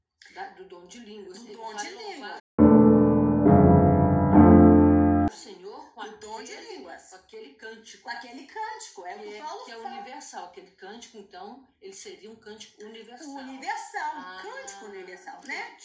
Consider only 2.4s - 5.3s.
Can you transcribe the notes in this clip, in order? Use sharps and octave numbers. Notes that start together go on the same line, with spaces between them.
E1 E2 D3 A3 D4
G1 F2 C#3
F2 D3 F3 A3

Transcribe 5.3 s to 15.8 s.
o Senhor com o dom de aquele, línguas. com aquele cântico. Com aquele cântico, é o que é, Paulo que é fala. universal. Aquele cântico, então, ele seria um cântico universal. Universal, Ah, um cântico universal, né?